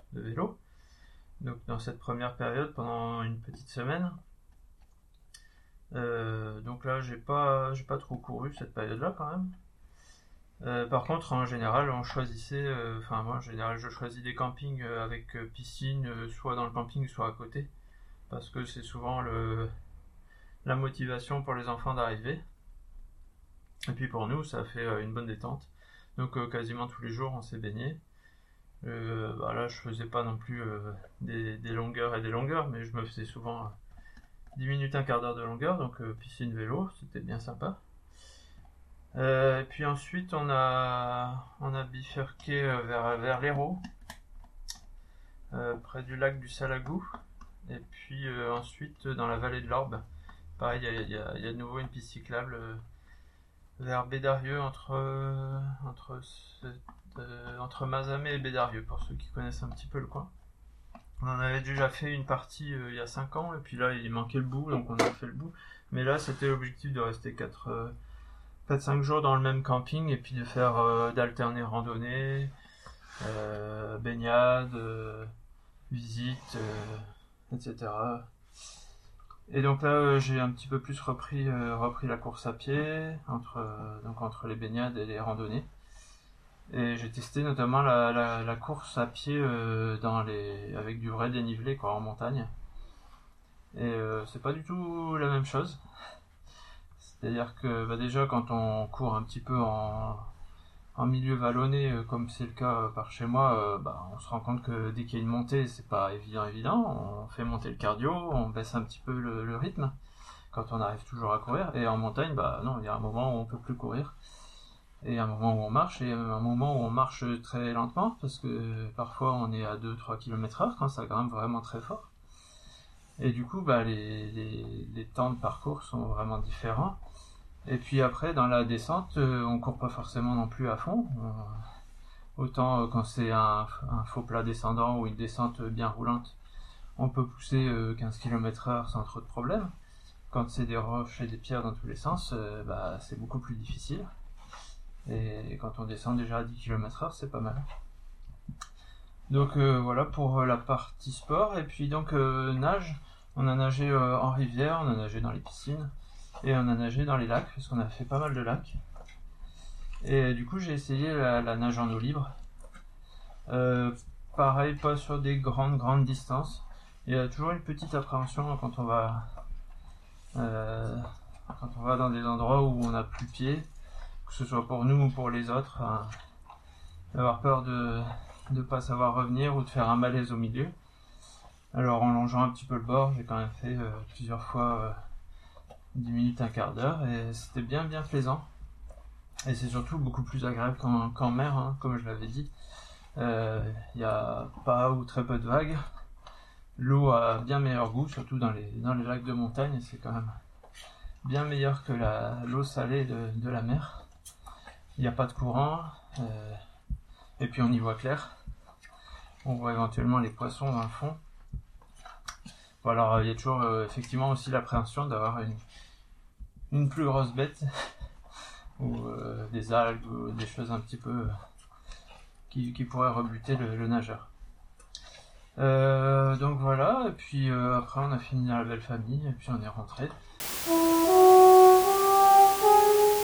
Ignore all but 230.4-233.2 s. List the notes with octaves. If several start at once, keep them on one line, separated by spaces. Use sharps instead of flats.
E4
F#4
G4
G#4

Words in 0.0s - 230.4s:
de vélo. Donc dans cette première période pendant une petite semaine. Euh, donc là, j'ai pas, j'ai pas trop couru cette période-là quand même. Euh, par contre, en général, on choisissait, euh, enfin moi en général, je choisis des campings avec piscine, soit dans le camping, soit à côté, parce que c'est souvent le la motivation pour les enfants d'arriver. Et puis pour nous, ça fait une bonne détente. Donc quasiment tous les jours, on s'est baigné. bah là, je faisais pas non plus des, des, longueurs et des longueurs, mais je me faisais souvent 10 minutes, un quart d'heure de longueur, donc euh, piscine vélo, c'était bien sympa. Euh, et puis ensuite, on a, bifurqué euh, vers, vers l'Hérault, près du lac du Salagou. Et puis ensuite, dans la vallée de l'Orbe, pareil, il y a, de nouveau une piste cyclable vers Bédarieux, entre, entre, entre Mazamet et Bédarieux, pour ceux qui connaissent un petit peu le coin. On en avait déjà fait une partie euh, il y a 5 ans, et puis là il manquait le bout, donc on a fait le bout. Mais là c'était l'objectif de rester 4 euh, 4-5 jours dans le même camping, et puis de faire euh, d'alterner randonnée, euh, baignade, euh, visite, etc. Et donc là j'ai un petit peu plus repris repris la course à pied, entre donc entre les baignades et les randonnées. Et j'ai testé notamment la, la, la, course à pied euh, dans les avec du vrai dénivelé quoi en montagne. Et euh, c'est pas du tout la même chose. C'est-à-dire que bah, déjà quand on court un petit peu en, milieu vallonné euh, comme c'est le cas par chez moi, bah, on se rend compte que dès qu'il y a une montée, c'est pas évident évident. On fait monter le cardio, on baisse un petit peu le, le rythme quand on arrive toujours à courir. Et en montagne, bah non, il y a un moment où on peut plus courir. Et un moment où on marche, et un moment où on marche très lentement, parce que parfois on est à 2-3 km heure quand ça grimpe vraiment très fort. Et du coup, bah, les, les, les, temps de parcours sont vraiment différents. Et puis après, dans la descente, euh, on court pas forcément non plus à fond. autant euh, quand c'est un, un, faux plat descendant ou une descente bien roulante, on peut pousser 15 km heure sans trop de problèmes. Quand c'est des roches et des pierres dans tous les sens, euh, bah, c'est beaucoup plus difficile. Et quand on descend déjà à 10 km heure, c'est pas mal. Donc euh, voilà pour euh, la partie sport. Et puis donc nage, on a nagé en rivière, on a nagé dans les piscines et on a nagé dans les lacs parce qu'on a fait pas mal de lacs. Et du coup j'ai essayé la, nage en eau libre. pareil, pas sur des grandes grandes distances. Il y a toujours une petite appréhension quand on va euh, quand on va dans des endroits où on n'a plus pied, que ce soit pour nous ou pour les autres, hein, d'avoir peur de ne pas savoir revenir ou de faire un malaise au milieu. Alors en longeant un petit peu le bord, j'ai quand même fait euh, plusieurs fois euh, 10 minutes, un quart d'heure, et c'était bien bien plaisant. Et c'est surtout beaucoup plus agréable qu'en mer, hein, comme je l'avais dit. Il euh, n'y a pas ou très peu de vagues, L'eau a bien meilleur goût, surtout dans les, dans les lacs de montagne, c'est quand même bien meilleur que l'eau salée de, de la mer. Il n'y a pas de courant, euh, et puis on y voit clair. On voit éventuellement les poissons dans le fond. Bon, alors il y a toujours euh, effectivement aussi l'appréhension d'avoir une, plus grosse bête, ou euh, des algues, ou des choses un petit peu qui, pourraient rebuter le nageur. Euh, donc voilà, et puis après on a fini la belle famille, et puis on est rentré.